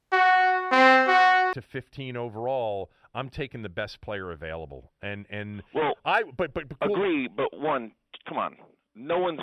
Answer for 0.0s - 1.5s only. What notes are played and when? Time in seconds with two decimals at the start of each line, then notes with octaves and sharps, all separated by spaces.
0.13 F#4
0.71 C4
1.08 F#4